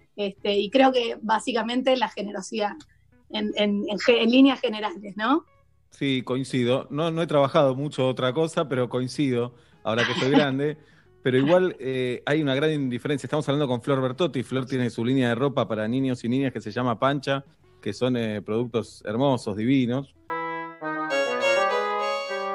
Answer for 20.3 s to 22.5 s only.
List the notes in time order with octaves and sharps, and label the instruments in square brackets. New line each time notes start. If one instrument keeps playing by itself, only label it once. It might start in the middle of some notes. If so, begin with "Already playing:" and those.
Already playing: [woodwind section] E3 E4
D#3 D#4
D#3 D#4
[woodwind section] C#3 C#4 [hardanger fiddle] C#5
[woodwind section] B2 B3
[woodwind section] A#2 A#3 [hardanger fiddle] C#5
[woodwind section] G3 G4
[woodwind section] G#3 G#4 [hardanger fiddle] B4
[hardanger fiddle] C#5
[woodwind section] G3 G4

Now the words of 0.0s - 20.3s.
Este, y creo que básicamente la generosidad en, en- en líneas generales, ¿no? Sí, coincido. No, no he trabajado mucho otra cosa, pero coincido, ahora que estoy grande. Pero igual eh, hay una gran diferencia. Estamos hablando con Flor Bertotti. Flor tiene su línea de ropa para niños y niñas que se llama Pancha, que son eh, productos hermosos, divinos,